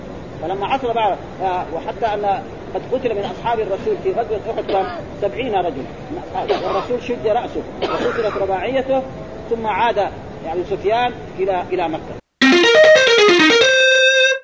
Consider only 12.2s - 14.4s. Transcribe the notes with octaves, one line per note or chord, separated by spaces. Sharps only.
C4
F4
A#4
D#5
D#5
C5
A#4
G#4
F4
D#4
A#4
C5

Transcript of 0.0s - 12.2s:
فلما حصل بعد وحتى أن قد قتل من أصحاب الرسول في غزوة أحد كان سبعين رجل من اصحابه والرسول شج رأسه وقتلت رباعيته ثم عاد يعني سفيان إلى إلى مكة.